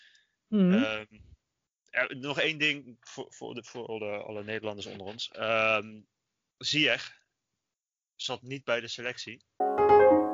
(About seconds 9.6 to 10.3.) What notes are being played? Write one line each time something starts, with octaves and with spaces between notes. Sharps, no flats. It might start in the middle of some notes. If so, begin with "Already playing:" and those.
Already playing: G#3 C#4 F#4
G#4
G#4
C5
D#4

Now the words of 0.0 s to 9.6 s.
Mhm. Ehm, er- nog één ding voor, voor, de, voor alle, alle Nederlanders onder ons. Ehm Ziyech zat niet bij de selectie.